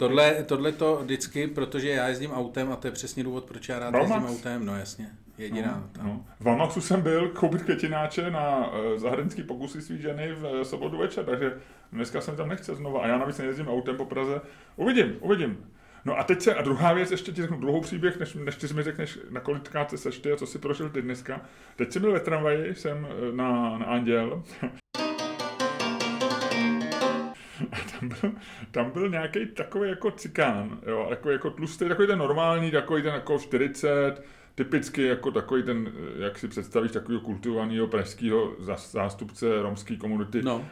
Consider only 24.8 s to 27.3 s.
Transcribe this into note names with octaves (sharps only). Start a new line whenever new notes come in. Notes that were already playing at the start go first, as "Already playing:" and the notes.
D4
G2 D#4
D3 D#4
G2 D4
D3 C4
G2 A#3
D3 A#3
G2 C4
D4
D3 C4
A#3
D#2
D#3
D4
D#2 C4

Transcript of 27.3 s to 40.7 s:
a tam byl, tam byl nějaký takový jako cikán, jo, jako, jako tlustý, takový ten normální, takový ten jako 40, typicky jako takový ten, jak si představíš, takového kultivovaného pražského zástupce romské komunity, no.